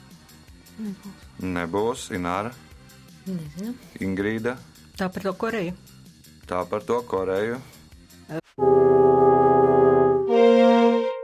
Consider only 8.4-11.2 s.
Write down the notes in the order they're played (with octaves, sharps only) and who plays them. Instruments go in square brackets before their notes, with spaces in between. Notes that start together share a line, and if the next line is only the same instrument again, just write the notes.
[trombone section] E2 C3 G#4 [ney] G4
[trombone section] A#3 [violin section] A#4 C5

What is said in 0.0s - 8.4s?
Nebūs Ināra, Nezinu. Ingrīda. Tā par to Koreju. Tā par to Koreju